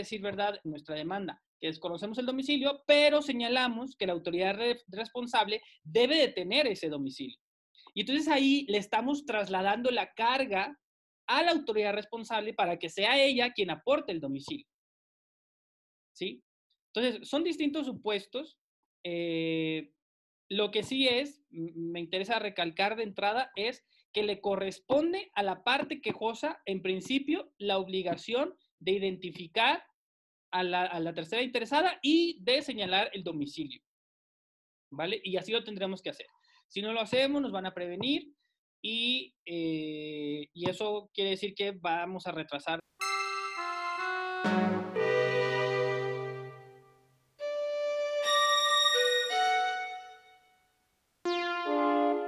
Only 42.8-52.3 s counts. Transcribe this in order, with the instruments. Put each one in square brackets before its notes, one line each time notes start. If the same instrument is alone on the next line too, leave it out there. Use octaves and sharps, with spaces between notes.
[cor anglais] G4 [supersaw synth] E6 C7
[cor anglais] F4
F#4
[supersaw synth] G#2 F#3
[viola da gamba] C3 G4 [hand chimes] A4 [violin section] B4 D#5
[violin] D5
[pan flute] D6 [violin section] A#6
[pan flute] B4
[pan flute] A4 [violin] F#5
[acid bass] F4
[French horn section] D4 G#4